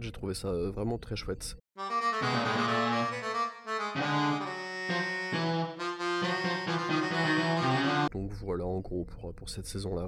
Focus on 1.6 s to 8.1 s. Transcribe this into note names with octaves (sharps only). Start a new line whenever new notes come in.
G3
A#3
A#3
A3
B2 G#3
A#2
A2 G#3
A#2 G#3
A3
A#3
B3
A3
A#3
A3
G#3
C#3
D3 G#3
G3
F#3
F3
E3
F3
F3
F3 F#3
F3
E3 F3
F3
D#3 F3
F#3
E3 F#3
D#3
E3
F3
C3
F#3
C#3
F3
D3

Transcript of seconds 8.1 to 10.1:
Donc voilà, en gros pour pour cette saison là.